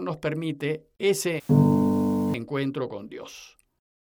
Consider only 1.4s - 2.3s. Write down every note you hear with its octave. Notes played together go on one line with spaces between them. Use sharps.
G1